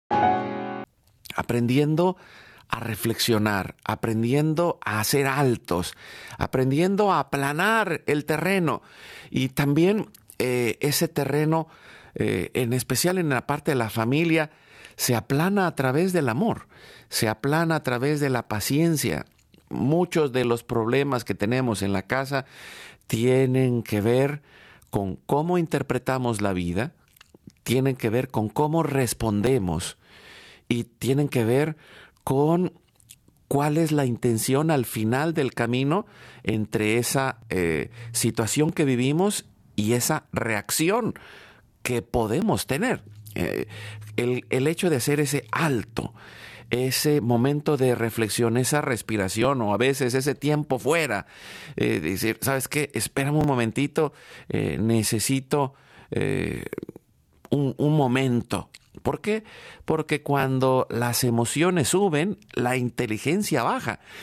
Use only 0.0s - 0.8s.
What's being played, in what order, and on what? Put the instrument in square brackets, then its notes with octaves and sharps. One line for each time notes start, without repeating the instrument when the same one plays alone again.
[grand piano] B2 G#3 C#4 E4 G4 [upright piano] G#5
[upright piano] F#5